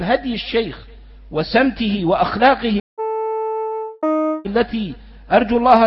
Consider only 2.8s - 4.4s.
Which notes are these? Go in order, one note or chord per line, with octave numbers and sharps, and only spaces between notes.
A4
D#4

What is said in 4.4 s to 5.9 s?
التي أرجو الله